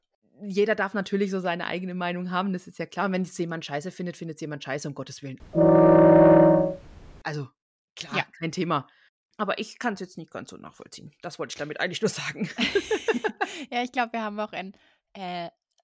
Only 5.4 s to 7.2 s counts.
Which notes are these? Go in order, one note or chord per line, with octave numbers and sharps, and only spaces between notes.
E3 F#3 D#4 F#4 C#5 D5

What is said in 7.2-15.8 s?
Also, klar, Ja. kein Thema. Aber ich kann es jetzt nicht ganz so nachvollziehen. Das wollte ich damit eigentlich nur sagen. ja, ich glaube, wir haben auch in äh,